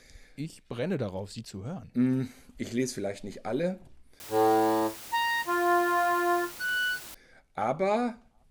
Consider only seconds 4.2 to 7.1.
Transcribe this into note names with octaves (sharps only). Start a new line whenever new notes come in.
A2
A#5
F4
F#6